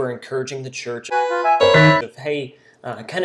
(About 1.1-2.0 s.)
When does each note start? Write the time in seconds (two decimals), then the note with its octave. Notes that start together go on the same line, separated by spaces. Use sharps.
1.11 F#4 B4 G#5
1.30 F4
1.44 E5 G#5
1.60 A#4 C5 C#5 B5
1.74 D#3 E5 B5 F#6 A6 B6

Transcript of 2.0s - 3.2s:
of, hey, uh, kind